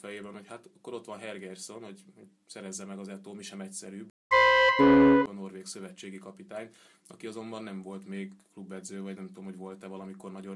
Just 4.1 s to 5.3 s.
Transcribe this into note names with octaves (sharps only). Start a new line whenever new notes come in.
C5 B5 C6
C#3 B4